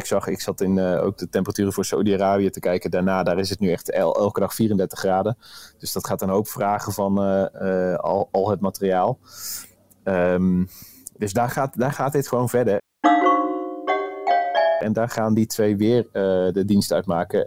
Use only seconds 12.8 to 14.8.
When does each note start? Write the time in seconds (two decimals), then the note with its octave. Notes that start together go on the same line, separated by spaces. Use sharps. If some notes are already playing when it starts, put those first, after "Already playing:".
13.04 D4 D#4 C#5 F5 D6 E6
13.21 F#4 C5 C#6
13.87 G4 C#5 D#5 F#5
14.27 C#5 D#5 F5 G5
14.55 D5 E5 G#5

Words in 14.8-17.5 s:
En daar gaan die twee weer de dienst uitmaken.